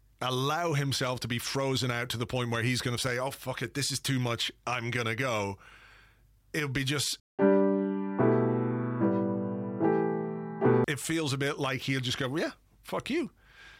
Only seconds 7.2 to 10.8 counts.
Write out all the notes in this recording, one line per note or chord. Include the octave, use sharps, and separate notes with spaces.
G3 D4 G4
B2 A3 E4 G4
A2 G3 B3
E3 A3 G4
B2 A3 G4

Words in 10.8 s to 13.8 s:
It feels a bit like he'll just go, "Yeah, fuck you,